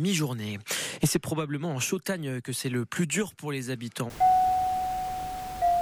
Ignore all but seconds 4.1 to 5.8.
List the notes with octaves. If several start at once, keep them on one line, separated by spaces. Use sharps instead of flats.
F#5
F5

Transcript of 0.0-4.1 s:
mi-journée. Et c'est probablement en Chautagne que c'est le plus dur pour les habitants.